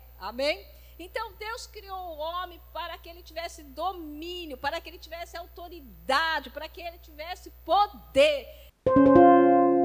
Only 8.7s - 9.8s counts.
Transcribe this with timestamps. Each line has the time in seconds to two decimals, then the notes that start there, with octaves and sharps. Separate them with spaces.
8.87 C5
8.96 C#4
9.06 C5
9.16 F4